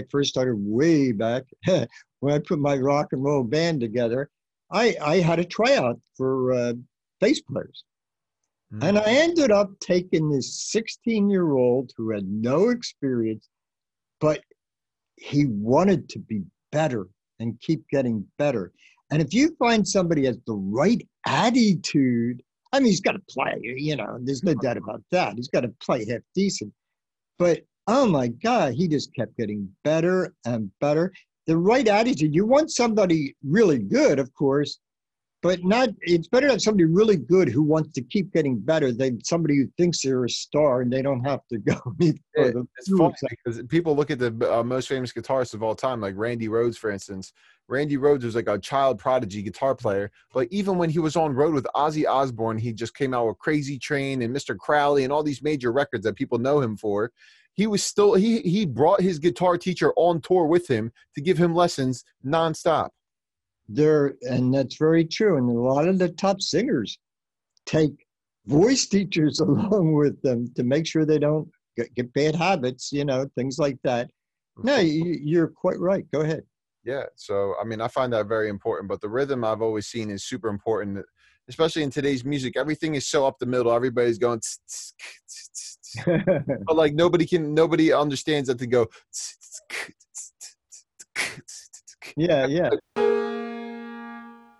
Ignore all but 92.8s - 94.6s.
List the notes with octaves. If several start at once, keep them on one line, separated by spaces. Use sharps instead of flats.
A#3 G#4 A#4 B4 G#5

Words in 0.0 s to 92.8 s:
I first started way back when I put my rock and roll band together. I I had a tryout for uh, bass players. Mm-hmm. And I ended up taking this 16 year old who had no experience but he wanted to be better and keep getting better. And if you find somebody has the right attitude, I mean, he's got to play, you know, there's no doubt about that. He's got to play half decent. But oh my God, he just kept getting better and better. The right attitude, you want somebody really good, of course, but not it's better to have somebody really good who wants to keep getting better than somebody who thinks they're a star and they don't have to go meet it, it's funny because people look at the uh, most famous guitarists of all time like randy rhoads for instance. Randy rhoads was like a child prodigy guitar player but even when he was on road with ozzy osbourne he just came out with crazy train and mr crowley and all these major records that people know him for. He was still he he brought his guitar teacher on tour with him to give him lessons nonstop there and that's very true. And a lot of the top singers take voice teachers along with them to make sure they don't get, get bad habits you know things like that. No you, you're quite right. Go ahead. Yeah. So i mean i find that very important but the rhythm i've always seen is super important especially in today's music. Everything is so up the middle. Everybody's going but like nobody can nobody understands that to go yeah, yeah.